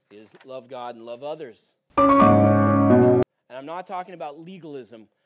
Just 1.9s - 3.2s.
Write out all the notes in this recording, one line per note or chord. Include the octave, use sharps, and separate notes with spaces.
C#4 D6
C#6
G#2 D6
C#4
C#4
B2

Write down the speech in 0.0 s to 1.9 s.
is love God and love others.